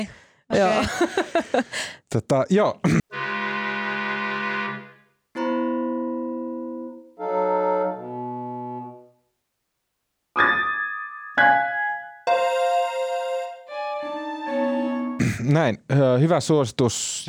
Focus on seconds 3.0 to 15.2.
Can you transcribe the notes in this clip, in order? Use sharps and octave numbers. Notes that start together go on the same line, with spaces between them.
C#3 G#3 F4 G4 B4
B3 E4 C5 A#5 B5
F#3 D#4 A4 F5
B2
D6 D#6 G#6 A6
F5 G#5 F#6 G#6 B6
C5 F5 A#5
D5 G#5
D4 D#4 A5
B3 C#4 C#5 G5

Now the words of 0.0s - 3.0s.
Okay. Joo. Tota, joo,